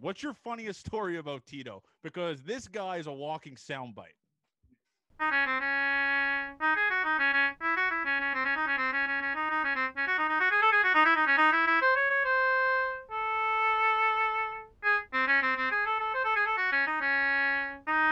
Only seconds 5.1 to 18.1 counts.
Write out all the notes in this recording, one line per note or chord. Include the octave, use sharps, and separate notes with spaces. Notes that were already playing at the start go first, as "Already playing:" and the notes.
D#4
C#4
C4
C#4
D#4
G#4
F#4
D#4
C#4
C#4
E4
F#4
E4
C#4
C#4
C4
C#4
D#4
C#4
C4
C#4
C#4
C#4
D#4
D#4
C#4
C4
C#4
F#4
D#4
D#4
F#4
G#4
A4
G#4
F#4
D#4
E4
D#4
C#4
D#4
E4
E4
C5
C#5
C#5
C5
A4
G#4
C4
C#4
C4
C4
G#4
A4
A4
C5
A4
G#4
A4
F#4
C#4
D#4
C#4
D#4